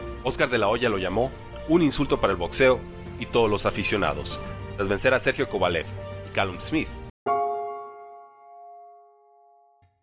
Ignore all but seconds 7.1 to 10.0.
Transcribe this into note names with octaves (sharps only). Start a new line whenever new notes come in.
G#4 F5 C#6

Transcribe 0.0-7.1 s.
Oscar de la Hoya lo llamó un insulto para el boxeo y todos los aficionados. Tras vencer a Sergio Kovalev y Callum Smith,